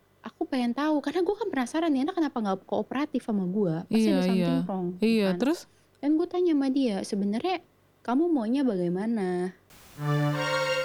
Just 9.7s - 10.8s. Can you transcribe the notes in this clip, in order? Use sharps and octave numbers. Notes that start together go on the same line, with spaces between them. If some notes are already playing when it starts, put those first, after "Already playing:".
D3 D5
C5 A#5 C#6 F6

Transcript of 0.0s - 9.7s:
aku pengen tahu karena gue kan penasaran nih anak kenapa nggak kooperatif sama gue pasti Iya, ada something iya. wrong Iya, kan? terus? Dan gue tanya sama dia sebenarnya kamu maunya bagaimana?